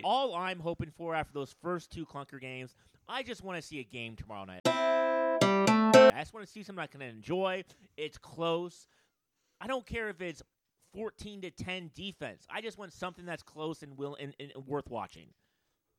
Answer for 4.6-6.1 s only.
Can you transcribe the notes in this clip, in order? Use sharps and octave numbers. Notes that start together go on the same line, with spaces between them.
C4 E4
G3
A3
A3 C4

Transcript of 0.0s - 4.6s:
all I'm hoping for after those first two clunker games, I just want to see a game tomorrow night.